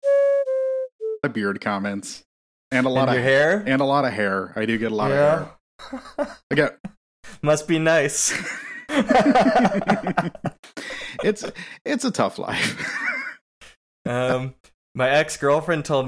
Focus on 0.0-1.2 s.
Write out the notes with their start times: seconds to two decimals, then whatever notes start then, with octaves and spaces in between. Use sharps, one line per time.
0.04 C#5
0.46 C5
1.01 A4